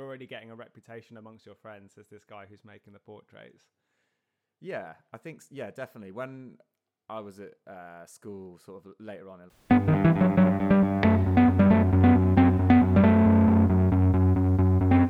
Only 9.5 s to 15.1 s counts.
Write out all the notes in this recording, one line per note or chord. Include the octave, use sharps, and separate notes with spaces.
G2 B3
D#3
G2
E3
G2
F#3
G2 F#3
G2
G3
G2
F#2 A3
F#2
B3
F#2
G3
F#2 A3
F#2
B3
F#2
F#2 C4
F#2
B3
F#2
G3
F#2 A3
F#2
F#2
F#2
F#2
F#2
F#2
F#2
F#2
C4